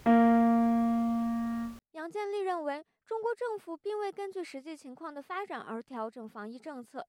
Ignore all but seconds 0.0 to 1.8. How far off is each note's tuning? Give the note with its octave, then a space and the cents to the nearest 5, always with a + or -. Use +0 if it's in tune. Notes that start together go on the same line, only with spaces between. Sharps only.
A#3 -10